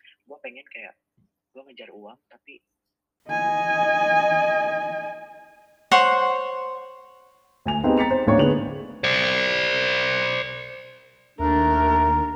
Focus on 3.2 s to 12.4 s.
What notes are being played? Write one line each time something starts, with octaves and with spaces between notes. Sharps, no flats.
D#5 G#5
C5 C#5 F#5 C#6
D2 G#5 F7
B3 C4 D#4 G4 G#4
A#5 A6 B6 C#7 F7
C5
D1 A1 A#3 D4 C#5 C#6
D3 B3 G#4 F7 F#7
C5 D5
D#2 A3 D4 A#4 A#5